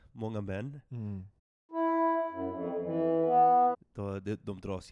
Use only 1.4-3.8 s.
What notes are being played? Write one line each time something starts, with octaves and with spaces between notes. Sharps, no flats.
E4
F#2
F2
E3
B3